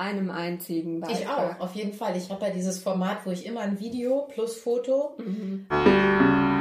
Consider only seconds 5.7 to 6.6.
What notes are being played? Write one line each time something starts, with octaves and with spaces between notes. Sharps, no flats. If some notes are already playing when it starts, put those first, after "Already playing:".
Already playing: D2
G3
C#3